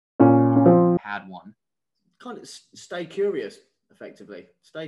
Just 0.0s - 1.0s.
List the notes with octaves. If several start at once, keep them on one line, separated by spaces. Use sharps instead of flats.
A#2 C#4
C#4
F3 C4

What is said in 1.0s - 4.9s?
had one. Kind of stay curious, effectively. Stay.